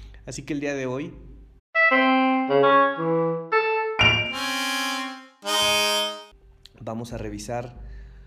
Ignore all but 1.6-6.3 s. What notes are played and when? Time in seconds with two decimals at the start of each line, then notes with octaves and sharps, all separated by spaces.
1.75 E5
1.91 C4
2.49 C#3
2.63 C#4
2.98 E3
3.52 A4
3.99 D7 F7
4.29 C4 C#4
5.45 G#3 D#4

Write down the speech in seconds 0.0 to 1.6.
Así que el día de hoy